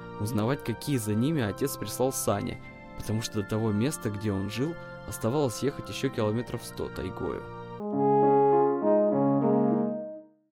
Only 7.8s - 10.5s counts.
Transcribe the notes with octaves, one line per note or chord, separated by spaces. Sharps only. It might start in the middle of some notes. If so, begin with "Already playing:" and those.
Already playing: G#3
C#3 G#4
C#4
F4
G#3 D#4
C#3 C#4
G#3 A#3
D#4